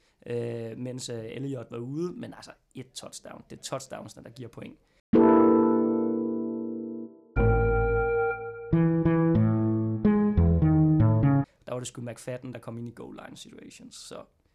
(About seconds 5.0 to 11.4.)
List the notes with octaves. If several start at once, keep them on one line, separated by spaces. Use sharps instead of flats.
A#3 D4 E4 G4 A4 B4
G#1 A2 A#4 G5
E3
E3
A2
G#3
E2
D#3
A2
C#3